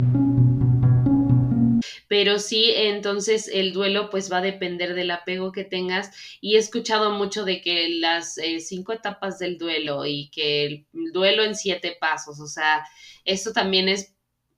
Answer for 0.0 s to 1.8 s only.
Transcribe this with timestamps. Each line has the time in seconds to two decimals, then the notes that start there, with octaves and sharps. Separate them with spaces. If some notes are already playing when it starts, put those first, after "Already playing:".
Already playing: B2
0.15 C#4
0.37 B2
0.61 B2
0.83 B2
1.06 C#4
1.29 B2
1.51 A#3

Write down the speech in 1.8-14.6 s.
Pero sí, entonces el duelo pues va a depender del apego que tengas. Y he escuchado mucho de que las eh, cinco etapas del duelo y que el duelo en siete pasos, o sea, esto también es